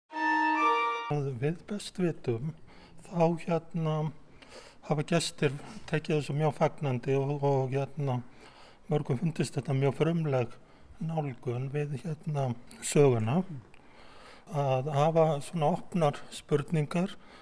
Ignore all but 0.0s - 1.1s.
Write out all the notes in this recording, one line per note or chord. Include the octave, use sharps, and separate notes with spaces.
D#4 A5
A#4 D6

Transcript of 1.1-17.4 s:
við best vitum þá hérna hafa gestir tekið þessu mjög fagnandi og, og hérna, mörgum fundist þetta mjög frumleg nálgun við hérna, söguna að hafa svona opnar spurningar